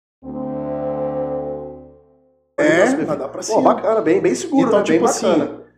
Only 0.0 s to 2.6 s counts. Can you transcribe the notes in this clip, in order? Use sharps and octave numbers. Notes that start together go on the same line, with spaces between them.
D2 C4